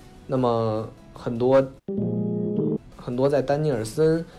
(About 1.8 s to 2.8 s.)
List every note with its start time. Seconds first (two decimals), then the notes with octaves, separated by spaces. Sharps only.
1.88 G3
1.97 A#2 F3 G#3
2.57 D#3 G3 A3